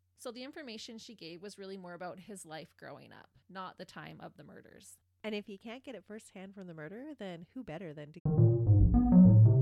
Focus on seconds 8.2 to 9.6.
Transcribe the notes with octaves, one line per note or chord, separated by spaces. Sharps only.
D#3
A#2
G#2
A#1
B3
F#3
A2
C3